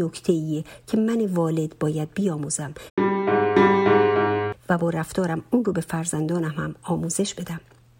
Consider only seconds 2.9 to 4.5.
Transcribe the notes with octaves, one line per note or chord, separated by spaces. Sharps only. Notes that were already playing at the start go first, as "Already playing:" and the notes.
G3
G#2
G3
G#2
G#2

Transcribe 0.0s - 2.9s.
نکته ایه که من والد باید بیاموزم